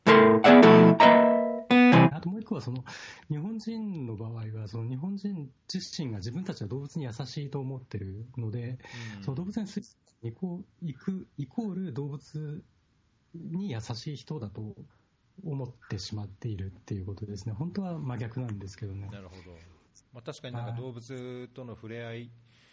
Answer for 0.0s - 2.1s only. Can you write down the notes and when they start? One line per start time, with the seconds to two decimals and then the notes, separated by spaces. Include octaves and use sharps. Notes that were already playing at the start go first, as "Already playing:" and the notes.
0.07 A2 A3 A4 A#4 A5 C6
0.44 B3 G#4 D5 E5 F#5
0.62 B2 F3 A3 E4 F#4 A4
1.00 A#3 B4 D#5 E5 A#5
1.71 B3
1.93 C2 C3 E3 C4 G#5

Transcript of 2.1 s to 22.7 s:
あともう一個はその日本人の場合はその日本人自身が自分たちは動物に優しいと思ってるので、うんその動物園に行くイコール動物に優しい人だと思ってしまっているっていうことですね。本当は真逆なんですけどね。なるほど、まあ、確かになんか動物との触れ合い